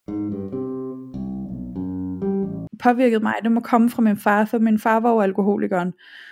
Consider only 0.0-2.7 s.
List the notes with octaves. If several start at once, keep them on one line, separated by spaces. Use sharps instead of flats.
G#2
G2
C3
C2
B1
F#2
G3
A1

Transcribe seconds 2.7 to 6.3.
påvirket mig, det må komme fra min far, for min far var jo alkoholikeren.